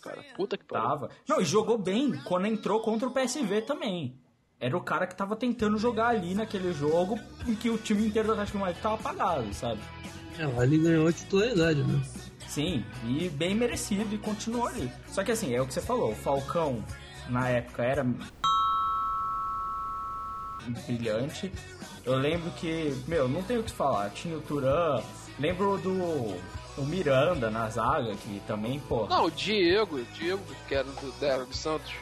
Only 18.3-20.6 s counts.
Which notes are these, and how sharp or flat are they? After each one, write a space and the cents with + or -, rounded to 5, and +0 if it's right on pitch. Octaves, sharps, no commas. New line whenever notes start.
C#6 +0 E6 +0